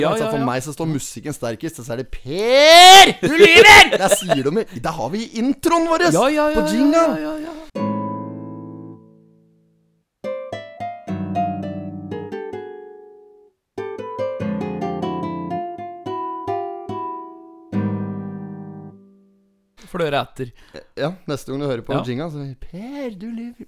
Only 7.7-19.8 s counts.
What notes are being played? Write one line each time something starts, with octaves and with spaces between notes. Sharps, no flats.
A2 E3 G#3 C4 D#4 B4 C#5
C5 D5
D5 E5
D#5 F5
G2 D#3 F#3 E5
D#5 F5
D5 E5
G#4 A#4
G4 A4
F#4 G#4
G4 A4
A4 B4
C5 D5
F2 D3 F3 G#3 B4 C#5
F#4 G#4
F4 G4
E4 F#4
E4
F4
F4
E4 F#4
F4 G4
E4 F#4
G#2 D#3 G3 B3 D#4